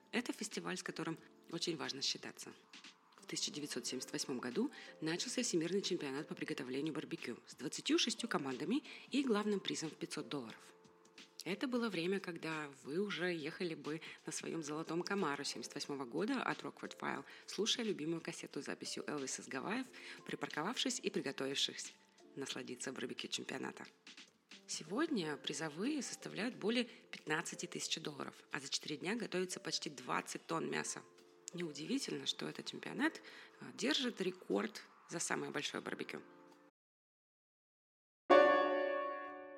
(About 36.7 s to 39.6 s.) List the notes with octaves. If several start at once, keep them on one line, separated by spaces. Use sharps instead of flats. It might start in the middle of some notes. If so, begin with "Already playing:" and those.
D4 F#4 C#5 D5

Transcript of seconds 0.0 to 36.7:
Это фестиваль, с которым очень важно считаться. 1978 году начался Всемирный чемпионат по приготовлению барбекю с 26 командами и главным призом в 500 долларов. Это было время, когда вы уже ехали бы на своем золотом Камару 78 года от Rockford File, слушая любимую кассету с записью Элвиса с Гавайев, припарковавшись и приготовившись насладиться барбекю чемпионата. Сегодня призовые составляют более 15 тысяч долларов, а за 4 дня готовится почти 20 тонн мяса– Неудивительно, что этот чемпионат э, держит рекорд за самое большое барбекю.